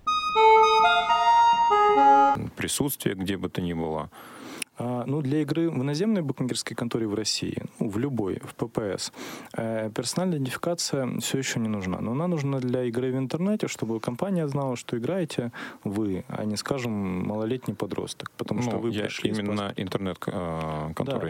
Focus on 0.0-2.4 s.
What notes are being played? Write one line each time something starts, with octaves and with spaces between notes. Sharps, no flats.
D#6
A4
D#6
F5
A#5
G#4
C#4